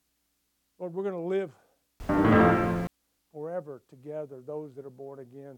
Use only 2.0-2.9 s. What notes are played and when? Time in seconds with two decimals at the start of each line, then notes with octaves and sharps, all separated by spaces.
2.09 G2
2.17 D#3
2.24 A2
2.32 F2
2.40 F3